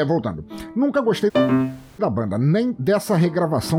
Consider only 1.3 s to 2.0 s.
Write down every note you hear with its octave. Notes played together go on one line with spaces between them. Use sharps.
C3 D5
C3